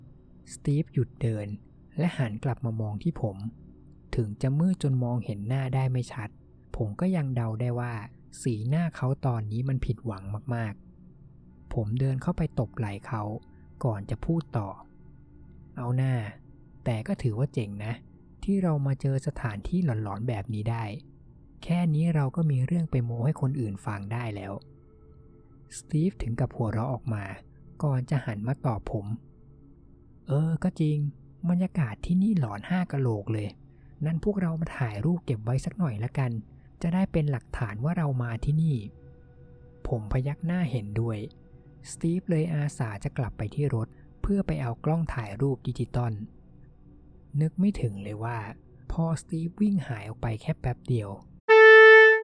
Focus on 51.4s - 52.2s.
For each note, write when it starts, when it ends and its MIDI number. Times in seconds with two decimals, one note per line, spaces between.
51.50 52.16 69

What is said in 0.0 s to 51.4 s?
สตีฟหยุดเดินและหันกลับมามองที่ผมถึงจะมืดจนมองเห็นหน้าได้ไม่ชัดผมก็ยังเดาได้ว่าสีหน้าเขาตอนนี้มันผิดหวังมากๆ ผมเดินเข้าไปตบไหล่เขาก่อนจะพูดต่อเอาหน้าแต่ก็ถือว่าเจ๋งนะที่เรามาเจอสถานที่หลอนๆแบบนี้ได้แค่นี้เราก็มีเรื่องไปโม้ให้คนอื่นฟังได้แล้วสตีฟถึงกับหัวเราะออกมาก่อนจะหันมาตอบผมเออ ก็จริงบรรยากาศที่นี่หลอนห้ากะโหลกเลยนั่นพวกเรามาถ่ายรูปเก็บไว้สักหน่อยละกันจะได้เป็นหลักฐานว่าเรามาที่นี่ผมพยักหน้าเห็นด้วยสตีฟเลยอาสาจะกลับไปที่รถเพื่อไปเอากล้องถ่ายรูปดิจิตอลนึกไม่ถึงเลยว่าพอสตีฟวิ่งหายออกไปแค่แป๊บเดียว